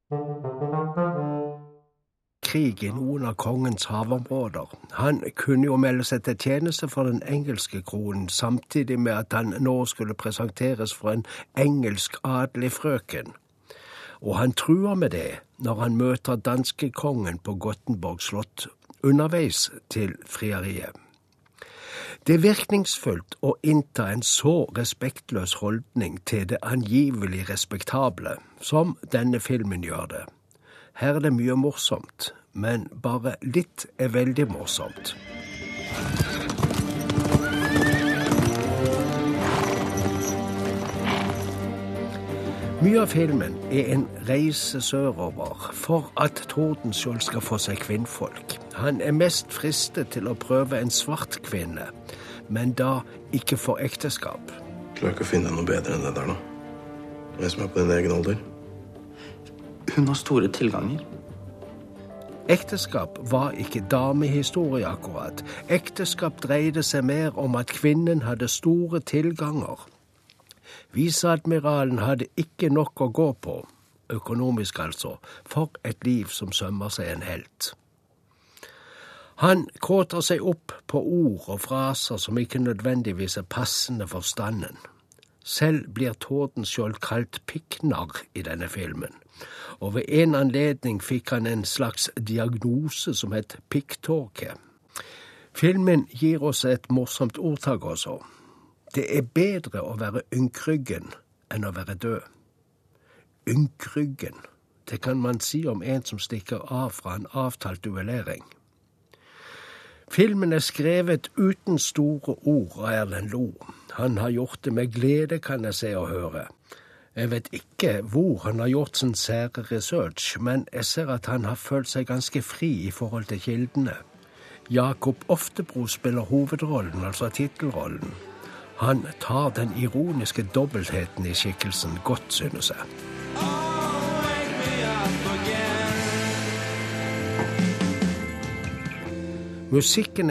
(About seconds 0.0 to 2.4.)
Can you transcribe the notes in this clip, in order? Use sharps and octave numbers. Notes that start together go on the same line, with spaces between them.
D3
D3
C3
D3
D#3
F3
D3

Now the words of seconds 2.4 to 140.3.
krig i noen av kongens havområder. Han kunne jo melde seg til tjeneste for den engelske kronen, samtidig med at han nå skulle presenteres for en engelsk adelig frøken. Og han truer med det når han møter danskekongen på Gottenborg slott underveis til frieriet. Det er virkningsfullt å innta en så respektløs holdning til det angivelig respektable, som denne filmen gjør det. Her er det mye morsomt, men bare litt er veldig morsomt. Mye av filmen er en reise sørover for at Tordenskjold skal få seg kvinnfolk. Han er mest fristet til å prøve en svart kvinne, men da ikke for ekteskap. Klarer ikke å finne noe bedre enn det der, da. Jeg som er på din egen alder. Hun har store tilganger. Ekteskap var ikke damehistorie, akkurat. Ekteskap dreide seg mer om at kvinnen hadde store tilganger. Viseadmiralen hadde ikke nok å gå på, økonomisk altså, for et liv som sømmer seg en helt. Han kåter seg opp på ord og fraser som ikke nødvendigvis er passende for standen. Selv blir Tordenskjold kalt pikknarr i denne filmen, og ved en anledning fikk han en slags diagnose som het pikktåke. Filmen gir oss et morsomt ordtak også. Det er bedre å være ynkryggen enn å være død. Ynkryggen, det kan man si om en som stikker av fra en avtalt duellering. Filmen er skrevet uten store ord av Erlend Lo. Han har gjort det med glede, kan jeg se og høre. Jeg vet ikke hvor han har gjort sin sære research, men jeg ser at han har følt seg ganske fri i forhold til kildene. Jakob Oftebro spiller hovedrollen, altså tittelrollen. Han tar den ironiske dobbeltheten i skikkelsen godt, synes jeg. Musikken